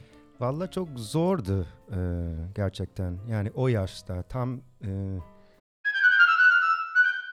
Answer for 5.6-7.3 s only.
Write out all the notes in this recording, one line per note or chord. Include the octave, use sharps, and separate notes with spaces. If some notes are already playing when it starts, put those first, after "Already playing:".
G#6
G6
F#6
G6
F6
E6
F#6
F6
E6
F#6
G6